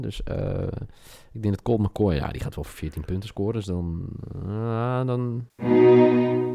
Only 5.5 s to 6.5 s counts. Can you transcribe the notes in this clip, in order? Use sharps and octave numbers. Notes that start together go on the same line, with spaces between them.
B2 D#4